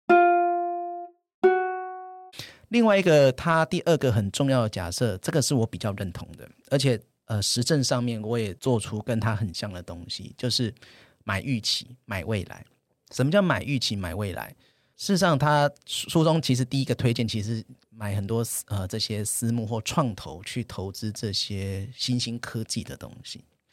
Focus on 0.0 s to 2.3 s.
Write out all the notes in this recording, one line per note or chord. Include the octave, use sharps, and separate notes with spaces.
F4
F#4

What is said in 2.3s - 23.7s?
另外一个，他第二个很重要的假设，这个是我比较认同的，而且呃，实证上面我也做出跟他很像的东西，就是买预期，买未来。什么叫买预期，买未来？事实上，他书中其实第一个推荐，其实买很多呃这些私募或创投去投资这些新兴科技的东西。